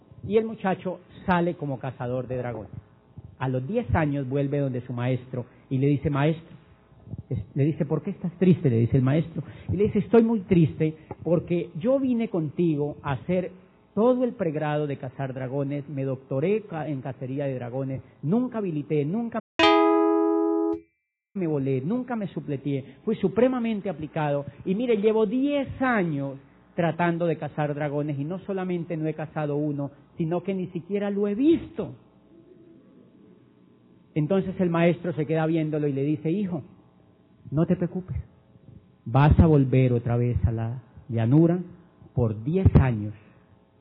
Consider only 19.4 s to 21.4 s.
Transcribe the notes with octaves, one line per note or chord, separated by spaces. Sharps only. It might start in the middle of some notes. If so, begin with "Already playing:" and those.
E4 G#4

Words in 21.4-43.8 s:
me volé, nunca me supleté, fui supremamente aplicado y mire, llevo 10 años tratando de cazar dragones y no solamente no he cazado uno, sino que ni siquiera lo he visto. Entonces el maestro se queda viéndolo y le dice, hijo, no te preocupes, vas a volver otra vez a la llanura por 10 años